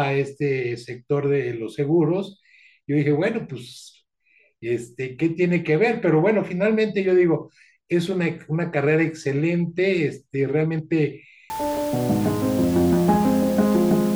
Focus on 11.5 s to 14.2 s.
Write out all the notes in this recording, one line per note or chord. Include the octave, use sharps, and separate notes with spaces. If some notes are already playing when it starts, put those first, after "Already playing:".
Already playing: A5
D4
D4
B2
G#2
G#3
C4
F2
F2
F2
G#3 G#5
C4
C4
G#3
F3
G#3